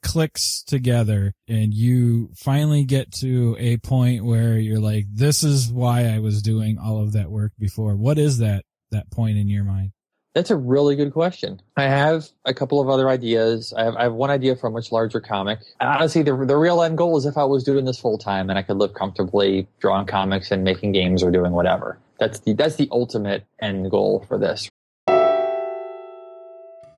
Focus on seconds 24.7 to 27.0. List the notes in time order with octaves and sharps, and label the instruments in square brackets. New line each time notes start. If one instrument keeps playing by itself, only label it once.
[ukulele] F#4 G4 A4 [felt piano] E5